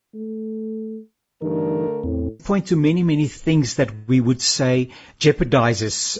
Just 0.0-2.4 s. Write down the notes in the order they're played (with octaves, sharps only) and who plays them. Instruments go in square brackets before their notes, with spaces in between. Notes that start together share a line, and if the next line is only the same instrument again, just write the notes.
[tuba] A3
[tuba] G2 [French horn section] D3 A3 A#4 [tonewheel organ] E3 D#4
[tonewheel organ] E2 C4 [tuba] A2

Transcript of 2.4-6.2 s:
point to many many things that we would say jeopardizes